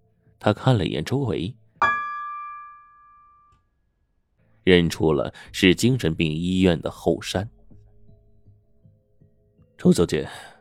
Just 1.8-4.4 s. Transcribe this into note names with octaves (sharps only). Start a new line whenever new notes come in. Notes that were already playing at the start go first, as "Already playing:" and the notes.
D6 G#6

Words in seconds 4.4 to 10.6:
认出了是精神病医院的后山。程小姐。